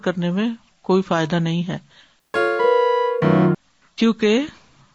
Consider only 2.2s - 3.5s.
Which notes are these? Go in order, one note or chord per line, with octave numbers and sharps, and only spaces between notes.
F4 A4 C#5
A#4 B4 B5
F#2 D#3 F#3 A3 F4